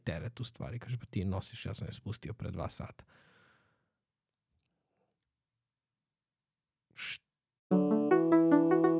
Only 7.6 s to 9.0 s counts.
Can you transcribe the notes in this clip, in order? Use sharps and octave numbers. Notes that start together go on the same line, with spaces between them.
D3 F#3
A3
E3 F#4
E4
D4
F#4
F#4